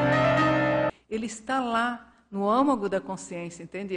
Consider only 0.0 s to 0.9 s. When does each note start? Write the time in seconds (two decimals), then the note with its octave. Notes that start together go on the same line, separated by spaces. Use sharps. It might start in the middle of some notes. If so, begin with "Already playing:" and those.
Already playing: C2 C3 F3 C4 D4 D5
0.12 D#5
0.24 E5
0.37 D#4 D#5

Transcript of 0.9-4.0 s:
ele está lá no âmago da consciência, entende?